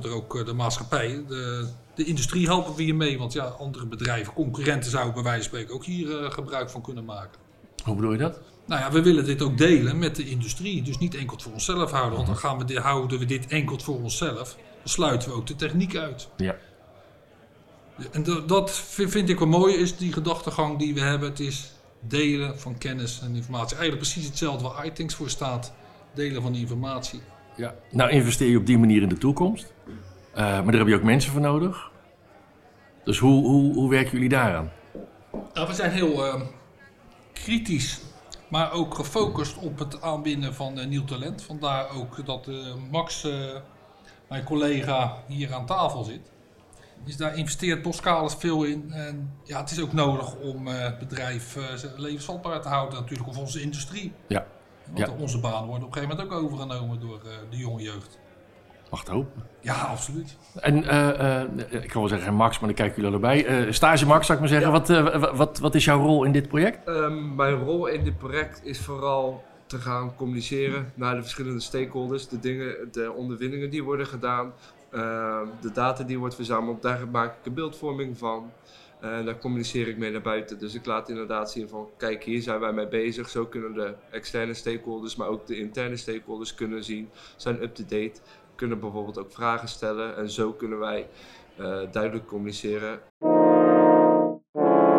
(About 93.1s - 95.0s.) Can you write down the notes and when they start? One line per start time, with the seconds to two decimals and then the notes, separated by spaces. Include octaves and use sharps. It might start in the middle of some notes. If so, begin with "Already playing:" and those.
93.21 D3 F3 A#3 D#4
94.57 D3 F3 G#3 C#4 E4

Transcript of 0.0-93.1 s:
er ook eh, de maatschappij, de, de industrie helpen we hier mee. Want ja, andere bedrijven, concurrenten zouden bij wijze van spreken ook hier gebruik van kunnen maken. Hoe bedoel je dat? Nou ja, we willen dit ook delen met de industrie. Dus niet enkel voor onszelf houden. Want dan gaan we dit, houden we dit enkel voor onszelf. Dan sluiten we ook de techniek uit. Ja. En dat, dat vind vind ik wel mooi, is die gedachtegang die we hebben. Het is delen van kennis en informatie. Eigenlijk precies hetzelfde waar iThings voor staat. Delen van informatie. Ja. Nou investeer je op die manier in de toekomst. Eh, maar daar heb je ook mensen voor nodig. Dus hoe, hoe, hoe werken jullie daaraan? Nou, we zijn heel eh, kritisch, maar ook gefocust op het aanbinden van eh, nieuw talent. Vandaar ook dat eh, Max, eh, mijn collega, hier aan tafel zit. Dus daar investeert Boskalis veel in. En ja, het is ook nodig om het bedrijf levensvatbaar te houden, natuurlijk, of onze industrie. Ja. Want Ja. onze banen worden op een gegeven moment ook overgenomen door de jonge jeugd. Mag het hopen. Ja, absoluut. En eh, eh, ik kan wel zeggen Max, maar dan kijken jullie allebei. Eh, stage Max, zou ik maar zeggen. Wat, wa- wat, wat is jouw rol in dit project? Ehm, mijn rol in dit project is vooral te gaan communiceren naar de verschillende stakeholders. De dingen, de ondervindingen die worden gedaan, ehm, de data die wordt verzameld. Daar maak ik een beeldvorming van. En daar communiceer ik mee naar buiten. Dus ik laat inderdaad zien van, kijk hier zijn wij mee bezig. Zo kunnen de externe stakeholders, maar ook de interne stakeholders kunnen zien. Zijn up-to-date, kunnen bijvoorbeeld ook vragen stellen. En zo kunnen wij eh, duidelijk communiceren.